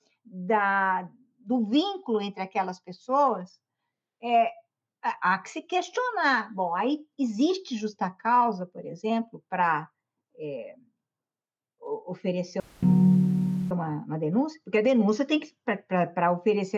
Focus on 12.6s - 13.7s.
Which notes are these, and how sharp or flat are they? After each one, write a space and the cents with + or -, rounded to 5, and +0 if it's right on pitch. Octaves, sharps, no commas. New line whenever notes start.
D3 +0 F#3 +0 B3 -10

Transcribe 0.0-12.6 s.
da, do vínculo entre aquelas pessoas, é, há que se questionar. Bom, aí existe justa causa, por exemplo, para é, oferecer